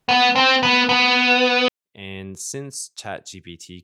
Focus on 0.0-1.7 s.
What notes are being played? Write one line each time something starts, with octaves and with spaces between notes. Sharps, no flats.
B3
C4
B3
B3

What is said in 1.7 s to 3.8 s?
and since ChatGPT